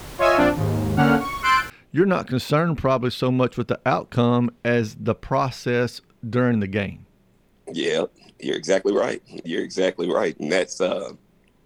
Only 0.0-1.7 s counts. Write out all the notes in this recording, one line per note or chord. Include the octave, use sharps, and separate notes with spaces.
F4 C#5 D#5 E5 G#5 E6
A#1 C4 D4 F4 D5
D#2 G#2
D3 A#3 C#4 F#5 F6
C#6
C6 E6 F#6 G6 A6 D7